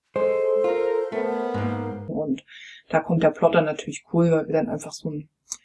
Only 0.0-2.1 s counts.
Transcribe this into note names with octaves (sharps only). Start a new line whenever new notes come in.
G#3 A4 C5
F4 A#4
A3 B3 A#4
G#2 A#3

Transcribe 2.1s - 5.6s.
Und da kommt der Plotter natürlich cool, weil wir dann einfach so ein